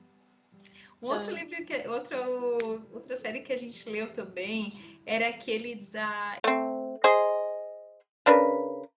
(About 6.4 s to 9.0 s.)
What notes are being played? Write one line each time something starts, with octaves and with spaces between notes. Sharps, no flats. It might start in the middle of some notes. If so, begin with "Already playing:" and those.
A3 C4
G#4 C5 D#5
C#3 D4 A#4 B4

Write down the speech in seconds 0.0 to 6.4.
um outro ah. livro, que, outra, outra série que a gente leu também era aquele da.